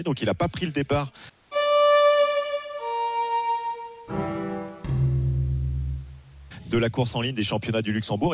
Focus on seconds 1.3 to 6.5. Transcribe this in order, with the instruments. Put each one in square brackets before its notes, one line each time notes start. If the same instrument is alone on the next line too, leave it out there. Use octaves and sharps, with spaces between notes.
[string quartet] D5
A#4
[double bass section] E3 G3
[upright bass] C#2 C3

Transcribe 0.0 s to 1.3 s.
Donc il n'a pas pris le départ